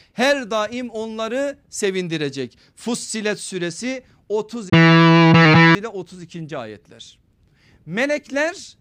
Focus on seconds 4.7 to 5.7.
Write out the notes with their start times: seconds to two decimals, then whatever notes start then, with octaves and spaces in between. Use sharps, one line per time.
4.73 E3
5.34 E3
5.45 D#3
5.55 E3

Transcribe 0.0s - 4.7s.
her daim onları sevindirecek. Fussilet suresi 30